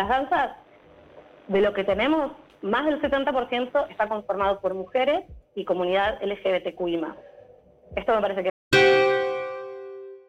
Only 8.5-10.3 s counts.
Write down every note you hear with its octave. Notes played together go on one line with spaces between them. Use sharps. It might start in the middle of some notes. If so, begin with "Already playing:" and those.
G4 C5 F#5 C#6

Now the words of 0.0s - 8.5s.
las danzas, de lo que tenemos, más del 70% está conformado por mujeres y comunidad LGBTQI+. Esto me parece que